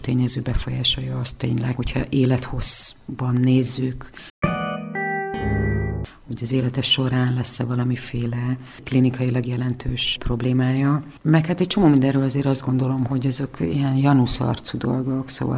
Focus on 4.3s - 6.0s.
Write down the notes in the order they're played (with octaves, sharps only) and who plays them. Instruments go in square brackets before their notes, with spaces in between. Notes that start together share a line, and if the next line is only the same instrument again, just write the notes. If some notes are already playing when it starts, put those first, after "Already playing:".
[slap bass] E3 G#3 A#3 [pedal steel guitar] D5 D#5 F#5
[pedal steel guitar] G4
[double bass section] G#1 C#2 G#2 [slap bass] A3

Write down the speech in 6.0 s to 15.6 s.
hogy az élete során lesz-e valamiféle klinikailag jelentős problémája. Meg hát egy csomó mindenről azért azt gondolom, hogy ezek ilyen janusz arcú dolgok, szóval